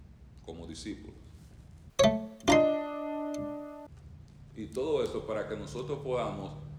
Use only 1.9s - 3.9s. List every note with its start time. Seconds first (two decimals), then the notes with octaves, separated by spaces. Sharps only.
1.99 A3 C#5
2.48 D4 F4 D#5 A#5 C6